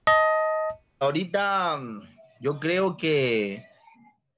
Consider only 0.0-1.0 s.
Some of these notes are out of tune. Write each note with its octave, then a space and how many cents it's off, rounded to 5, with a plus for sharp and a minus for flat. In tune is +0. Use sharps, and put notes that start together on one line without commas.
D#5 +15 A5 +0